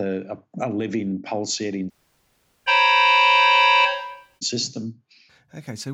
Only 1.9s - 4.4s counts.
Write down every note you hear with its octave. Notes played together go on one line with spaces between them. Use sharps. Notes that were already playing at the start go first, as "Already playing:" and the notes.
C5 C#5 G5 A#5 B5